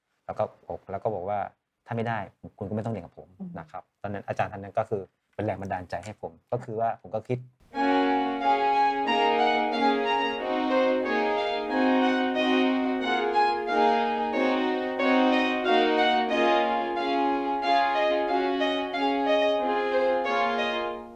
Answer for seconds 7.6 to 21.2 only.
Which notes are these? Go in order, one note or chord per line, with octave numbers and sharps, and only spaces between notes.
A#3 C#4 F#4 G#5
C#4 G#4 F5
G#5
A#3 D#4 G#4 A#5
F#5
A#3 C#4 G#4 F5
A#5
C4 D#4 F#4
C5
A#3 D#4 G#4 C#5
F5
C4 D#4 F#4 G#5
F#5
C4 D#4 F#4 D#5
A#3 F4 G#4 F#5
G#5
A#3 D#4 G#4 F5
C4 D#4 F#4 C#5
C4 D#4 F#4 C#5
D#5
A#3 D#4 F#4 F5
F#5
A#3 C#4 F4 G#4 D#5
C#4 F4 G#4 F5
C#4 F4 G#4 F5
D#5
C#4 F#4 F5
D#5
C#4 G#4 F5
D#5
C4 F4 G#4
C5
A#3 F4 G#4 C#5
D#5